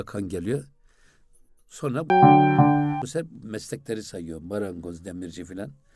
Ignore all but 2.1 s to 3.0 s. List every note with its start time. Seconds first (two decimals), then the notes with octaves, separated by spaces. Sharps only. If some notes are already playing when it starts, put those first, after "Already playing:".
Already playing: F#3 G5
2.22 D3
2.58 D3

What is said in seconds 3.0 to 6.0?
bu sefer meslekleri sayıyor. Marangoz, demirci filan.